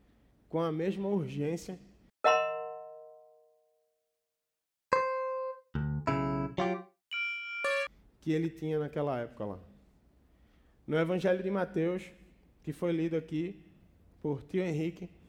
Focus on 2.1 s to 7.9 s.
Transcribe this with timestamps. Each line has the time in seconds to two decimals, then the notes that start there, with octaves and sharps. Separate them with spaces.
2.24 A#4 D#5 F#5 A#5 C6
4.93 C5
5.75 D2
6.07 B1 C#3 E4
6.58 F#3 F4 G4
7.11 F6 D7 F#7
7.64 C#5 D6 A6